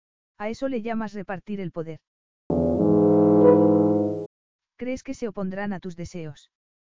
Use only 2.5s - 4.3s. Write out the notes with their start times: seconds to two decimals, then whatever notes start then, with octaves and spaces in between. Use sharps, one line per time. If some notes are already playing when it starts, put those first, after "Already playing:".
Already playing: E2 D3 F3
2.76 G#2 E3
3.41 B4